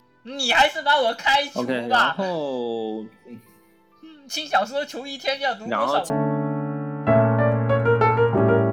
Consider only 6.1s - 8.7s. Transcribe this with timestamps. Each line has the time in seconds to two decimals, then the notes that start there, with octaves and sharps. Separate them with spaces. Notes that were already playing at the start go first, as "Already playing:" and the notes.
Already playing: D3 A3 C#4
7.07 A#2 A3 C#4 E5
7.39 D5
7.69 C#5
7.85 A#4
8.01 A4
8.17 A#4
8.33 A2 G3 C#4
8.48 A#4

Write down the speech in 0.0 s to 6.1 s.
你还是把我开除 OK，然吧。后嗯轻小说求一天要读多然后少文字？